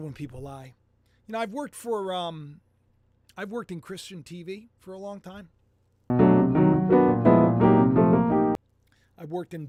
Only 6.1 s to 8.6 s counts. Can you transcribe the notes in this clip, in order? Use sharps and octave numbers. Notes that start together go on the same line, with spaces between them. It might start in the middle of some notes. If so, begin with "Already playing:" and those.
Already playing: B2
F#3 A3 D4
C3
D#3 F#3
F#3
B3 D4 F#4 A#4
A#2
F3 G#3 B3 E4
A#2
F#3 A#3 D#4 G4
C3
F3 A3
A#3
D#4 G4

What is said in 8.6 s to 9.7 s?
I've worked in